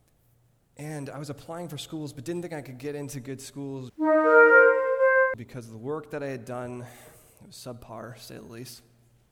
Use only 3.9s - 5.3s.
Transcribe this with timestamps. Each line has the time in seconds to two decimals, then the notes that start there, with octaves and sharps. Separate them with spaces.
3.99 D#4
4.23 A#4
4.48 C5
4.73 C5
4.96 C5